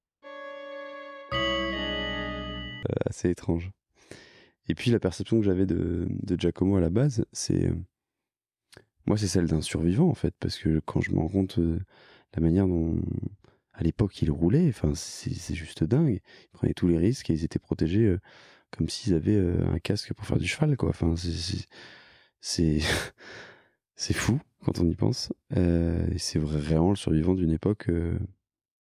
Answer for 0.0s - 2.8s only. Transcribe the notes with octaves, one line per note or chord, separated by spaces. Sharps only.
D4 C#5
B1 G3 E4 C#5 D#6 B6 F#7
D4 G#4 D#5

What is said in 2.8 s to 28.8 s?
assez étrange. Et puis la perception que j'avais de, de Giacomo à la base, c'est moi, c'est celle d'un survivant en fait, parce que quand je me rends compte la manière dont à l'époque il roulait, enfin, c'est juste dingue. Ils prenaient tous les risques et ils étaient protégés comme s'ils avaient euh, un casque pour faire du cheval, quoi. Enfin, c'est c'est fou quand on y pense. Euh, et c'est vraiment le survivant d'une époque euh,